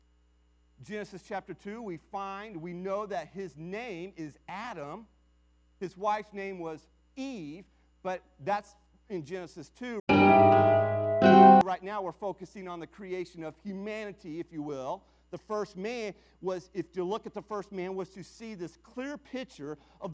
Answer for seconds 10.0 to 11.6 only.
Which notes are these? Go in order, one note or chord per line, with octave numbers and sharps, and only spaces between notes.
G2 G3 A#4 D#5 G#5 D7
G#2 E5
G#3
G3 C4 F#4 G5